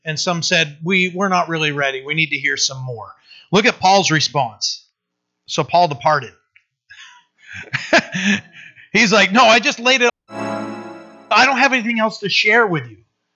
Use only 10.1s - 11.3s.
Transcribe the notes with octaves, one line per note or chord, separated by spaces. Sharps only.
A2 F3 G#3 C#4 E4 E6